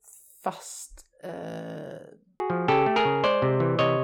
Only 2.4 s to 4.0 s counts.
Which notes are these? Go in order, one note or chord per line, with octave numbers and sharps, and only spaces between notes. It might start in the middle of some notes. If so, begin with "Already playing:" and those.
Already playing: F#4 G#4
F3
C#3 G4 A4
A3
G#4 A#4
C#3
G#3 C5 D5
C3
E3
C3 C#5 D#5